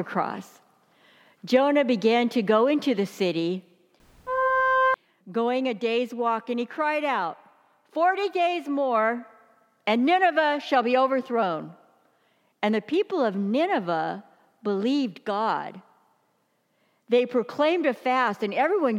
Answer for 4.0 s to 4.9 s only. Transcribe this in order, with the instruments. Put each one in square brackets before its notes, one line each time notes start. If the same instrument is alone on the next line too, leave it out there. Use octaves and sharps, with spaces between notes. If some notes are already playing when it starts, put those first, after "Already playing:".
[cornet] C5